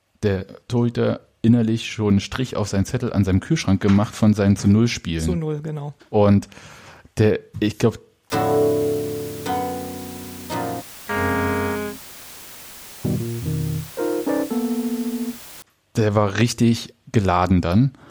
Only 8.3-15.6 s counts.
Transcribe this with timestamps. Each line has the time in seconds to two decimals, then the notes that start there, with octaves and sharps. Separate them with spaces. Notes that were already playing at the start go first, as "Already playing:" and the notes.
8.32 F2 A2 D3 E4 F#4
9.46 F#2 B3 F#5 G5
10.50 F#2 A#2 F3 D#4
11.09 F1 F#2 G#3 A#3 C4
13.04 F2 G#2 B2 D#3 G3
13.20 A#2
13.42 F2 B2 D#3
13.97 D#4 F4 A#4 C5
14.26 C#4 D#4 A4 B4 C5 D5
14.51 A#3 B3 A4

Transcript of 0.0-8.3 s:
der Torhüter innerlich schon einen Strich auf seinen Zettel an seinem Kühlschrank gemacht von seinen zu Null Spielen. zu null, genau. Und der, ich glaube,